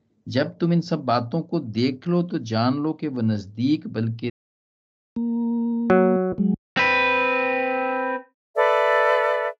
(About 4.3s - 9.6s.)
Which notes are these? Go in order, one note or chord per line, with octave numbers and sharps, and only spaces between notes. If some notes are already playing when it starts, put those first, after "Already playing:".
A#3
F#3
F#3 G#3
C4 B4
A4 B4 D5 E5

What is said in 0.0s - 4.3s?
जब तुम इन सब बातों को देख लो तो जान लो कि वह नज़दीक, बल्कि